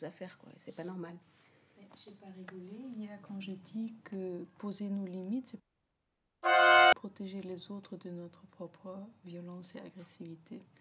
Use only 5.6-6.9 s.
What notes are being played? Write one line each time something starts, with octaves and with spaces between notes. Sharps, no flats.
F4 C5 D#5 F#5